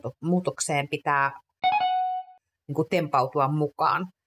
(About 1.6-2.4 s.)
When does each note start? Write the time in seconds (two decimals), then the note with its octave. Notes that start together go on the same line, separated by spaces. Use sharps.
1.64 F#5
1.72 G#5
1.80 F#5